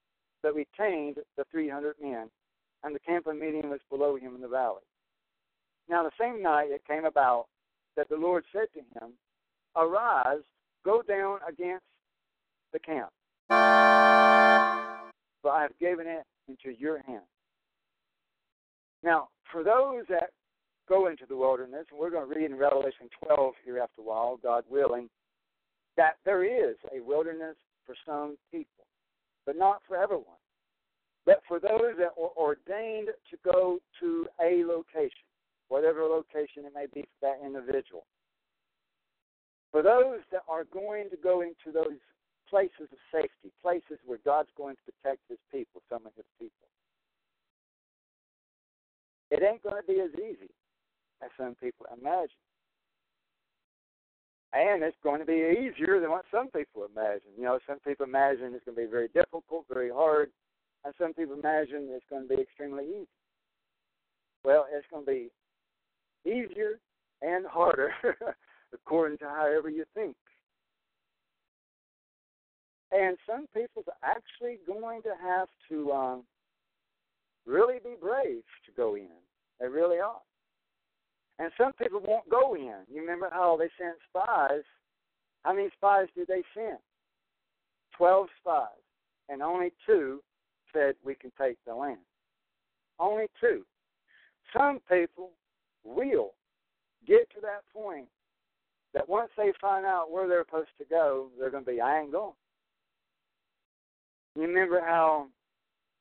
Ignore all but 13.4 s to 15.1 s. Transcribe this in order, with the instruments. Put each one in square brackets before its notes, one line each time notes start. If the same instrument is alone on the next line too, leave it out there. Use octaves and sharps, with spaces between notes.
[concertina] A3 F4 D5 G5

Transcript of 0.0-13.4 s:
that retained the 300 men, and the camp of Midian was below him in the valley. Now, the same night it came about that the Lord said to him, Arise, go down against the camp,